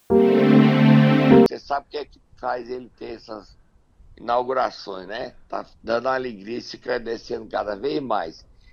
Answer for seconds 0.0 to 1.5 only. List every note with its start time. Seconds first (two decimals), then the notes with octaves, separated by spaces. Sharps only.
0.10 D3 G3 A3 A#3 C4
1.30 G3 A#3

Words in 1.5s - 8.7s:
Você sabe o que é que faz ele ter essas inaugurações, né? Tá dando alegria e se crescendo cada vez mais.